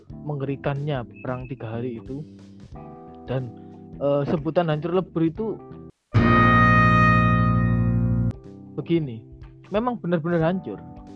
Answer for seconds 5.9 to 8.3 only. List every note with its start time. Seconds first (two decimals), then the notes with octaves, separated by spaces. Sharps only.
6.14 A#1 F2 G#2 D#5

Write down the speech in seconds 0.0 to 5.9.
mengerikannya perang tiga hari itu dan e, sebutan hancur lebur itu